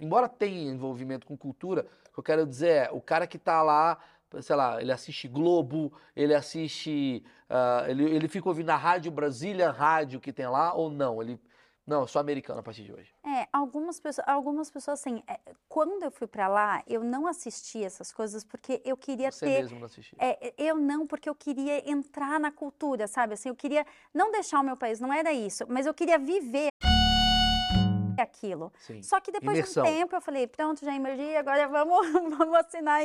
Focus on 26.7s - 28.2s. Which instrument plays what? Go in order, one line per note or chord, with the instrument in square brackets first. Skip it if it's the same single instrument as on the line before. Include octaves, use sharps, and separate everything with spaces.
[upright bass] D1 D2 [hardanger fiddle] F#5
[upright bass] G#2 F#3